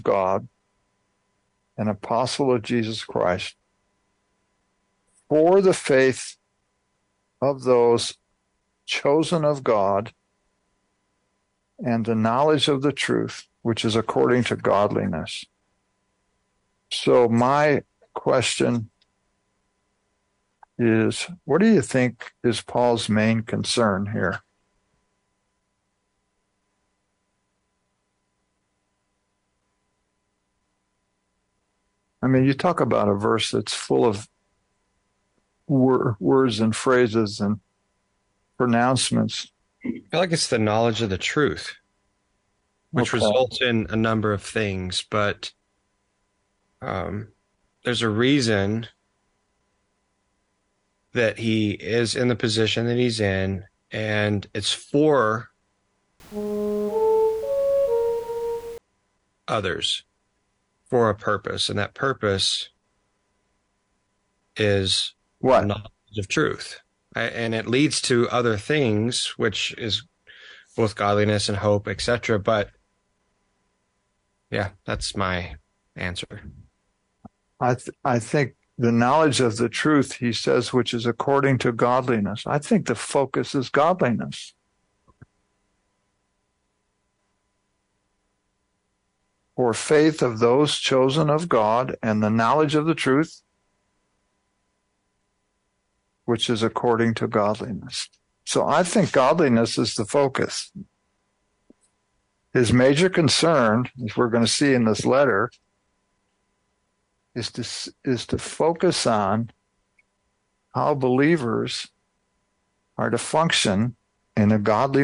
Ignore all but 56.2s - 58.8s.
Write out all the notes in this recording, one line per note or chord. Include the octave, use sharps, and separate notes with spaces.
G#3
A4
C#5
A#4
A#4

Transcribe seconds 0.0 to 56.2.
God, an apostle of Jesus Christ, for the faith of those chosen of God and the knowledge of the truth, which is according to godliness. So my question is, what do you think is Paul's main concern here? I mean, you talk about a verse that's full of wor- words and phrases and pronouncements. I feel like it's the knowledge of the truth, which Okay. results in a number of things, but um, there's a reason that he is in the position that he's in, and it's for